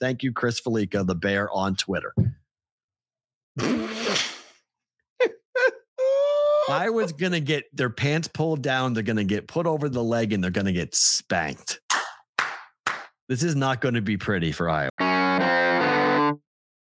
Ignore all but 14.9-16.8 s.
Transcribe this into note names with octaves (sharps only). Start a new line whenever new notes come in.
F#2 C#4
F3 C4
D3 B3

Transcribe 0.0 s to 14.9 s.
Thank you, Chris Fallica, the bear on Twitter. Iowa's going to get their pants pulled down. They're going to get put over the leg and they're going to get spanked. This is not going to be pretty for Iowa.